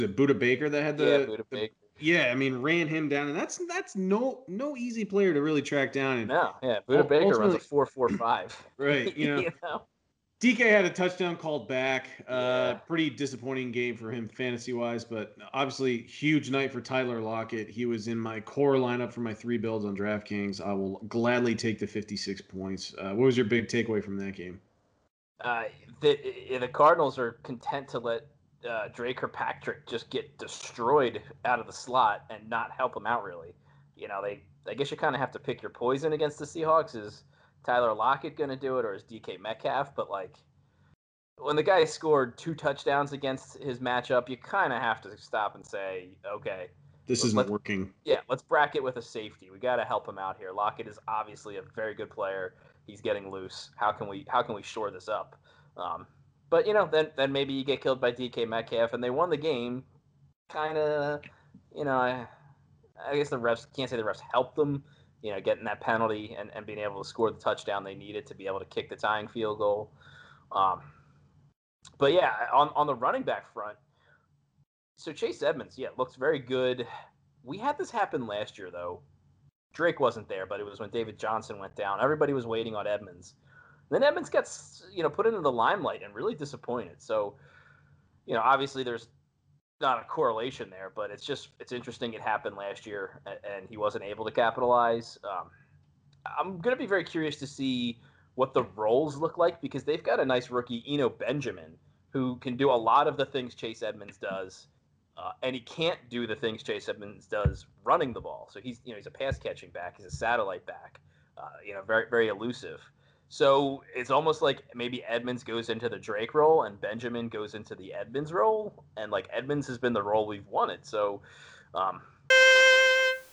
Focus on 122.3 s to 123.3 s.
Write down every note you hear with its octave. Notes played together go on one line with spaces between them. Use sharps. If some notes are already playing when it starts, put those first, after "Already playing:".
Already playing: C5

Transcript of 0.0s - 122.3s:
it Budda Baker that had the yeah, Baker. Yeah, I mean, ran him down, and that's that's no no easy player to really track down. And no, yeah, Budda Baker runs a four four five. Right, you know. you know? DK had a touchdown called back. Uh, yeah. Pretty disappointing game for him fantasy wise, but obviously huge night for Tyler Lockett. He was in my core lineup for my three builds on DraftKings. I will gladly take the 56 points. Uh, what was your big takeaway from that game? Uh, the the Cardinals are content to let uh, Dre Kirkpatrick just get destroyed out of the slot and not help him out really. You know, they I guess you kind of have to pick your poison against the Seahawks. Is Tyler Lockett going to do it or is DK Metcalf? But like when the guy scored two touchdowns against his matchup, you kind of have to stop and say, okay, this isn't working. Yeah, let's bracket with a safety. We got to help him out here. Lockett is obviously a very good player. He's getting loose. How can we how can we shore this up? Um, but you know, then then maybe you get killed by DK Metcalf, and they won the game. Kind of, you know, I, I guess the refs can't say the refs helped them. You know, getting that penalty and, and being able to score the touchdown they needed to be able to kick the tying field goal. Um, but yeah, on on the running back front, so Chase Edmonds, yeah, looks very good. We had this happen last year though. Drake wasn't there, but it was when David Johnson went down. Everybody was waiting on Edmonds. Then Edmonds gets you know put into the limelight and really disappointed. So, you know, obviously there's not a correlation there, but it's just it's interesting. It happened last year, and he wasn't able to capitalize. Um, I'm going to be very curious to see what the roles look like because they've got a nice rookie, Eno Benjamin, who can do a lot of the things Chase Edmonds does, uh, and he can't do the things Chase Edmonds does running the ball. So he's you know he's a pass catching back, he's a satellite back, uh, you know very very elusive. So it's almost like maybe Edmonds goes into the Drake role and Benjamin goes into the Edmonds role, and like Edmonds has been the role we've wanted. So um,